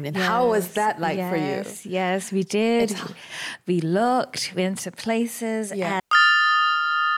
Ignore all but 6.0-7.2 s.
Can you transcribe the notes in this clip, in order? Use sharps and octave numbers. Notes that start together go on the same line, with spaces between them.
D#6 F6 A6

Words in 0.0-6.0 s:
And how was that like for you? Yes, yes, we did. We looked, we went to places, Yeah.